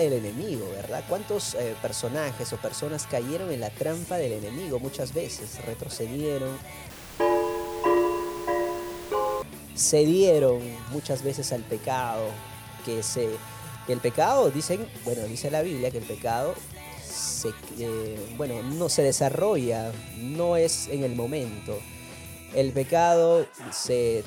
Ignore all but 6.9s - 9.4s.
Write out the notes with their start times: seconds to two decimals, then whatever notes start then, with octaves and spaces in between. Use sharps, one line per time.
7.20 F4 A4 D5 G#5 B5
7.84 F4 G#4 D5 F5 B5
8.47 F4 G#4 D5 F5 B5
9.12 G#4 C5 G#5 C6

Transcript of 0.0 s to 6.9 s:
del enemigo, ¿verdad? ¿Cuántos eh, personajes o personas cayeron en la trampa del enemigo muchas veces? Retrocedieron,